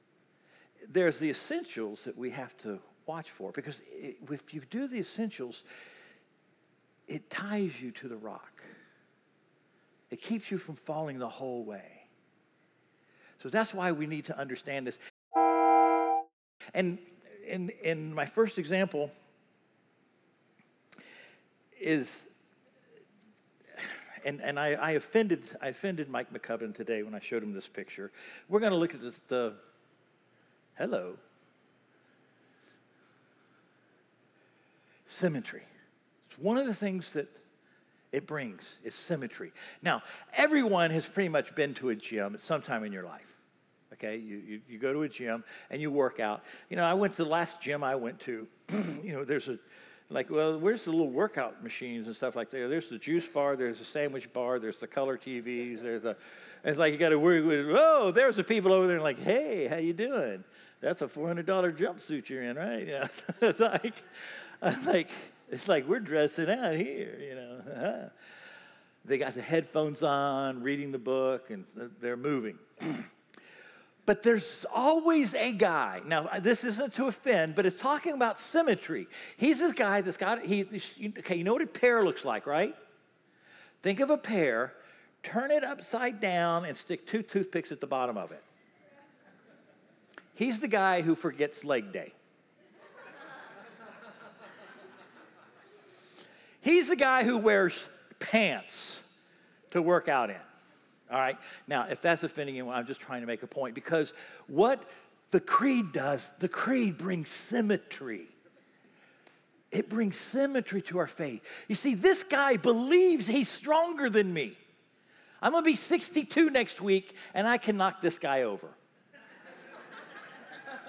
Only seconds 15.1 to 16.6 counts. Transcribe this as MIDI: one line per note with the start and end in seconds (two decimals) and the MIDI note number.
15.34 16.19 64
15.34 16.19 70
15.34 16.19 77
15.34 16.19 79